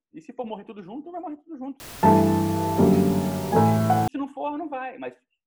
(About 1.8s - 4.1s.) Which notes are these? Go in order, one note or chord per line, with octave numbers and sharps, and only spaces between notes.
G2 E3 A3 A5
F#2 D3 G3 A#3
A2 E3 A3 G#5
F#5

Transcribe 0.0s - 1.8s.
E se for morrer tudo junto, vai morrer tudo junto.